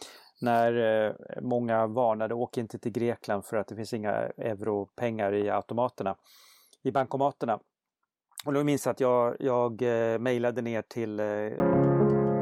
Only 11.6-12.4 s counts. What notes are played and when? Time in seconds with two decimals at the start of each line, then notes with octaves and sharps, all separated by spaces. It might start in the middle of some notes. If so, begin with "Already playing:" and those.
Already playing: C#3 F3 G#3 C#4
11.73 C#3
12.00 G#3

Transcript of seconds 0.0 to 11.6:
när eh, många varnade åk inte till Grekland för att det finns inga europengar i automaterna, i bankomaterna. Och då minns jag att jag, jag eh, mejlade ner till eh,